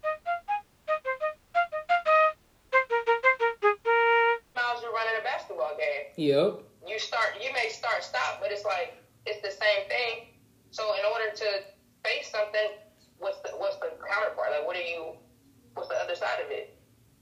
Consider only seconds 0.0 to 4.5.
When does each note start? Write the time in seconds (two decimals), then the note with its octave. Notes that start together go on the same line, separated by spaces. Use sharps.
0.04 D#5
0.26 F5
0.48 G#5
0.88 D#5
1.05 C5
1.21 D#5
1.55 F5
1.72 D#5
1.89 F5
2.06 D#5
2.73 C5
2.90 A#4
3.07 A#4
3.23 C5
3.40 A#4
3.63 G#4
3.85 A#4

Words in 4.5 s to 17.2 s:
miles you run in a basketball game? Yep you start you may start stop, but it's like it's the same thing. So in order to face something, what's the what's the counterpart? Like what are you what's the other side of it?